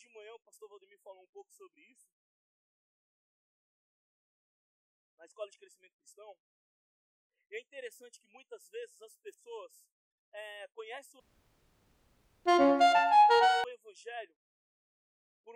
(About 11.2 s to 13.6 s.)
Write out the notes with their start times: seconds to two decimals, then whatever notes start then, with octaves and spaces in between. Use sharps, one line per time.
12.47 F4
12.59 C#4
12.81 F5
12.95 A5
13.11 G#5
13.30 A#4
13.41 F#5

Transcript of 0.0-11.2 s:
de manhã, o pastor Valdemir falou um pouco sobre isso. Na escola de crescimento cristão. E é interessante que muitas vezes as pessoas é, conhecem